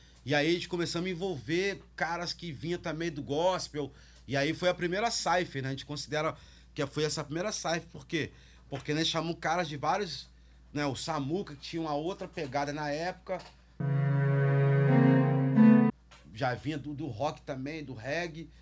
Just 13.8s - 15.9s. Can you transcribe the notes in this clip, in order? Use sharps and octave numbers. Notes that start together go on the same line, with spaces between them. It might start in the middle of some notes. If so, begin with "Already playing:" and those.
Already playing: C#3 E3
A#3 C4
A3 B3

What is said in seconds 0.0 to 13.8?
E aí a gente começamos a envolver caras que vinham também do gospel. E aí foi a primeira cypher, né? A gente considera que foi essa primeira cypher. Por quê? Porque nós chamamos caras de vários... Né? O Samuca, que tinha uma outra pegada na época.